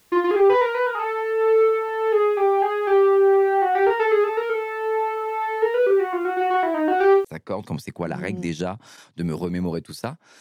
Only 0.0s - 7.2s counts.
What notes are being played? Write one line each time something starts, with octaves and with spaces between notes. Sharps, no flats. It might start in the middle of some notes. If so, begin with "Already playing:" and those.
F4
F4
G#4
G4
B4
A#4
B4
A#4
G#4
A4
G#4
G4
G#4
G4
F#4
G4
A#4
A4
G#4
A4
A#4
A4
A#4
B4
G4
F#4
F4
F#4
F#4
F#4
E4
D#4
F#4
G4